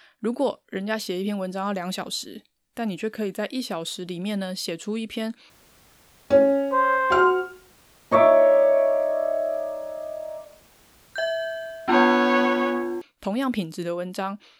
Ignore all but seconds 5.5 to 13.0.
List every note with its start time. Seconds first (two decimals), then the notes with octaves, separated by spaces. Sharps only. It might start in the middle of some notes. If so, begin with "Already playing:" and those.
6.30 C#4
6.73 C5
7.10 F#4 F6
8.11 D#4 C#5 D5 E5
11.16 E5 G6
11.88 B3 D4 F4 C#5 G#5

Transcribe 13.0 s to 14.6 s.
同样品质的文章，